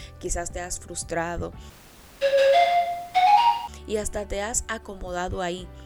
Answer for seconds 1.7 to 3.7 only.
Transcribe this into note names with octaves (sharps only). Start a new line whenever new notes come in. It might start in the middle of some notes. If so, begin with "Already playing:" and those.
C#5
C#5
F5
F#5
G#5
A#5